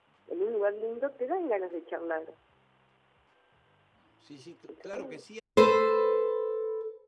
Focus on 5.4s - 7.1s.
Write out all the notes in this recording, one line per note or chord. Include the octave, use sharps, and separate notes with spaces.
A4 B4 C5